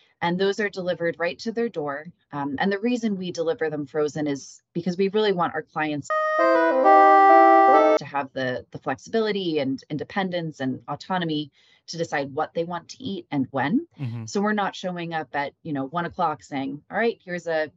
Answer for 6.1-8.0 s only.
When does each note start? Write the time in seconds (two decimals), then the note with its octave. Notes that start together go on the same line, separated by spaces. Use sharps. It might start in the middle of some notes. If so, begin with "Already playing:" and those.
Already playing: D#5
6.39 E4 C5
6.54 B4
6.72 C4
6.84 D#4 G4
7.29 E4
7.68 C4
7.73 D#4 A4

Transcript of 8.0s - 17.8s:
to have the the flexibility and independence and autonomy to decide what they want to eat and when. Mm-hmm. So we're not showing up at you know one o'clock saying, "All right, here's a